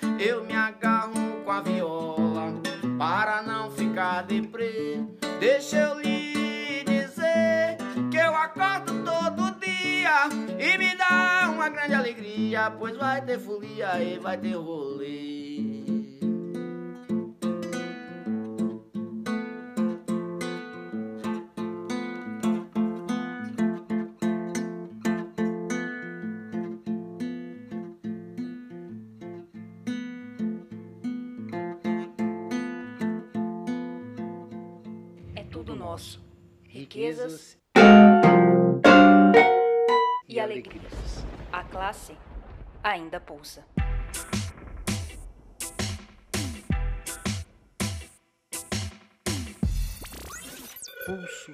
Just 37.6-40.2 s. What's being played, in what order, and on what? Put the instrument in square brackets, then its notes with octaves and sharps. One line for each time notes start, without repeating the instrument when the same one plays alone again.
[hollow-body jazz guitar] G#3 C4 [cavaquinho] F#4 A4 F5
[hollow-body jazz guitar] C2 C3 F3
[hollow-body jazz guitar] G3 D4 C#5 [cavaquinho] F#4 C5 F5
[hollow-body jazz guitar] A#4 F#5
[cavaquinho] B5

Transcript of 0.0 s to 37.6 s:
eu me agarro com a viola para não ficar deprê. Deixa eu lhe dizer que eu acordo todo dia e me dá uma grande alegria, pois vai ter folia e vai ter rolê. Riquezas